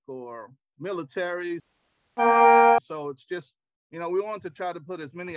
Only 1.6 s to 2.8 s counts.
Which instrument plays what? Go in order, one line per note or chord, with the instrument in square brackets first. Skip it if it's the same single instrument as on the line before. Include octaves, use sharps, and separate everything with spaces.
[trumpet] A#3 [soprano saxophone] G5